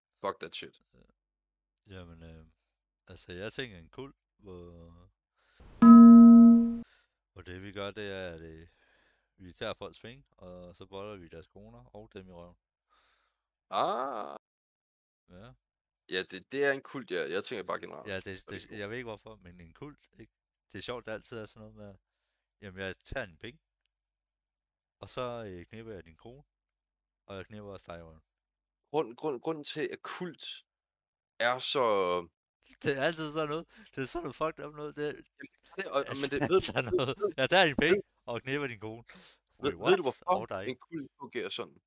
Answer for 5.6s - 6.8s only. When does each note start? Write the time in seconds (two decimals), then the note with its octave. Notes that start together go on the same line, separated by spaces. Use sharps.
5.82 A#3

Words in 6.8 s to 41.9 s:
hvor det vi gør, det er, at øh, vi tager folks penge, og så boller vi deres kroner og dem i røven. Ah, Ja, ja, det, det er en kult, ja. Jeg tænker bare generelt. ja det, det, jeg ved ikke hvorfor, men en kult, ikke? det er sjovt, det altid er sådan noget med, jamen jeg tager dine penge, og så øh, knipper jeg din krone, og jeg knipper også dig i røven. Grund, grund, grunden til, at kult er så... Det er altid sådan noget, det er sådan noget fucked up noget, det er, Det, og, men det, jeg, ved, tager ved, noget, ved, jeg tager dine penge, og knipper din kone. ved, Wait, ved du, what? hvorfor dig. en kult fungerer sådan?